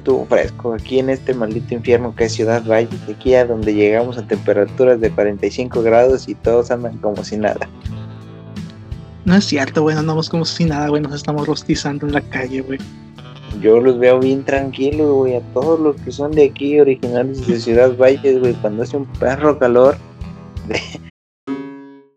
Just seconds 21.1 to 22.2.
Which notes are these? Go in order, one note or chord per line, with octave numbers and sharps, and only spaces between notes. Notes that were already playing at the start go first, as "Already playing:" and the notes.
C#3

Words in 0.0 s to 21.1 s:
estuvo fresco. Aquí en este maldito infierno que es Ciudad Valles, aquí a donde llegamos a temperaturas de 45 grados y todos andan como si nada. No es cierto, güey, no andamos como si nada, güey, nos estamos rostizando en la calle, güey. Yo los veo bien tranquilos, güey. A todos los que son de aquí, originales de Ciudad Valles, güey. Cuando hace un perro calor de,